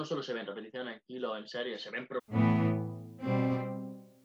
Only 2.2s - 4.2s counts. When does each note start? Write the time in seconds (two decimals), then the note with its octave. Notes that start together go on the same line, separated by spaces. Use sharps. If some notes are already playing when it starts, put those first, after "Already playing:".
2.32 A2 E3 B3
3.22 B2 G3 C4